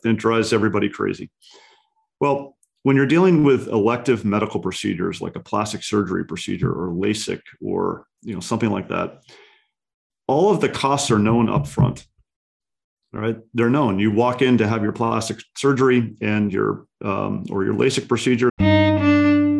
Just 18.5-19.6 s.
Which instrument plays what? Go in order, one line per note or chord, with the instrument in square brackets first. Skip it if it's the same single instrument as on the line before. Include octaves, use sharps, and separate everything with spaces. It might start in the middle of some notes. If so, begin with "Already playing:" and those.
[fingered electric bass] G2 [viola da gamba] D#4
[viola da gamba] D4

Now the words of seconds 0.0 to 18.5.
It drives everybody crazy. Well, when you're dealing with elective medical procedures like a plastic surgery procedure or LASIK or you know something like that, all of the costs are known upfront. All right, they're known. You walk in to have your plastic surgery and your um, or your LASIK procedure,